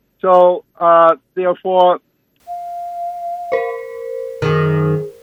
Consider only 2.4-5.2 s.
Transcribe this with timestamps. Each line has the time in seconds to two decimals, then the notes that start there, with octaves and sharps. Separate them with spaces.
2.47 F5
3.52 A#4 C5
4.42 F#2 D#3 G#4